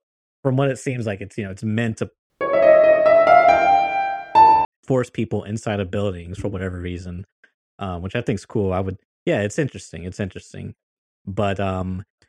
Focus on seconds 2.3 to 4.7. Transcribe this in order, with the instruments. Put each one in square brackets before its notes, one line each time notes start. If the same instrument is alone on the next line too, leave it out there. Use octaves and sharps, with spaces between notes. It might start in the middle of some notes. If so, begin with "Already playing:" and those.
[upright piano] C#5
E5
D#5
D#5
E5
F5
G5
A5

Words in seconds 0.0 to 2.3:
from what it seems like, it's you know it's meant to